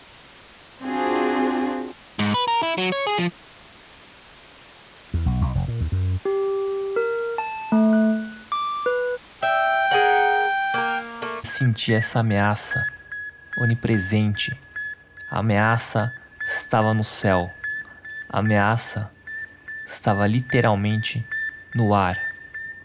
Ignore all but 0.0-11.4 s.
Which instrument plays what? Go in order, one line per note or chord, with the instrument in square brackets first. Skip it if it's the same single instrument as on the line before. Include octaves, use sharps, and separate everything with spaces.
[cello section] C4 D4 F4 F#4 G#4
[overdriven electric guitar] G#2
B4
A#4
E4
F#3
C#5
G#4
F3
[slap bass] E2
B1
B1
F1
A#2
D#2
F#2
[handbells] G4
A#4
A5
A3
F#6
D6
B4
[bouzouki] E5 [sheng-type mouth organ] G5
[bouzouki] G#4 A#4 F#5
A#3 A#4
A3 A#3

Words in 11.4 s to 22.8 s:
sentir essa ameaça onipresente. A ameaça estava no céu. A ameaça estava literalmente no ar.